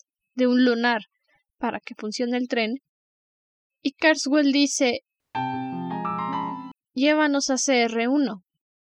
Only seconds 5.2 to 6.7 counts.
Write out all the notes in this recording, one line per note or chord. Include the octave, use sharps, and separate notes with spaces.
C3 G5 A5
C3
F3
G#3 G#5 A#5
F3 D6 E6
A#5 C6
C#4 A5 B5
C4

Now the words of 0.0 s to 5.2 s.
de un lunar para que funcione el tren. Y Carswell dice